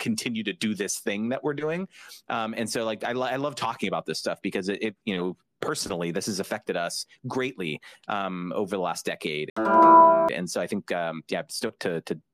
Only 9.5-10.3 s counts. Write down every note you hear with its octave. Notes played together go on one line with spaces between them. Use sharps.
A2
G3
A#2
E3